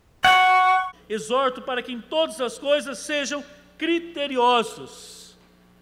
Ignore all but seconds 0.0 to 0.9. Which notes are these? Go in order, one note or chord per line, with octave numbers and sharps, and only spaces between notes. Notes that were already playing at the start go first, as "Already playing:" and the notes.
F#5 C#6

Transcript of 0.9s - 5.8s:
exorto para que em todas as coisas sejam criteriosos.